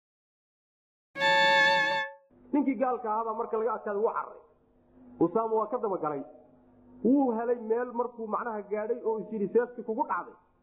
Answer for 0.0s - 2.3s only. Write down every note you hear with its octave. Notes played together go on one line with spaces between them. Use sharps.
C#5 A5